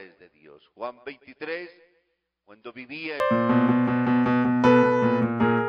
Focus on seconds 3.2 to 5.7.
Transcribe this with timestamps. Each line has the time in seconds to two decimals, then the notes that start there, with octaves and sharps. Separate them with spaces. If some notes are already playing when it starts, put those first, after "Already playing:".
Already playing: C5 D5
3.31 A#2
3.49 B2
3.69 B2
3.87 B2
4.07 B2
4.26 B2
4.45 B2
4.64 B2 A4 B4
4.83 B2
5.02 A#2
5.22 A#2
5.40 A#2 G#4 A#4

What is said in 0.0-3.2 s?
es de Dios. Juan 23, cuando vivía